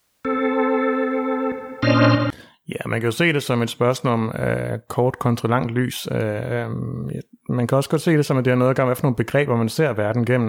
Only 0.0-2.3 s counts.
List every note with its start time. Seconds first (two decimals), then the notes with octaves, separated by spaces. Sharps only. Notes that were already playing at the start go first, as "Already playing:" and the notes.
0.25 C4 A4
1.82 A#2 C#4 D4 C5 D#5 F6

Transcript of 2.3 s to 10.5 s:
Ja, man kan jo se det som et spørgsmål om øh, kort kontra langt lys. Øh, øh, man kan også godt se det som, at det har noget at gøre med, nogle begreber, man ser verden gennem.